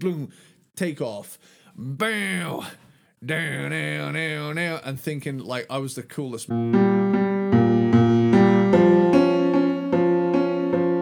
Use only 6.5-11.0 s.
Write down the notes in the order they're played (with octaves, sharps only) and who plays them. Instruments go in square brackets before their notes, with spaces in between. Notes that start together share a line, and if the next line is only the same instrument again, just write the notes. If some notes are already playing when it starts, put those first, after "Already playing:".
Already playing: [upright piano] A#2
G3
G3
A#2
A#2
G3
F3
C#4
C#4
F3
C#4
F3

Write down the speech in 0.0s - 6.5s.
blung take off bam down down down down and thinking like I was the coolest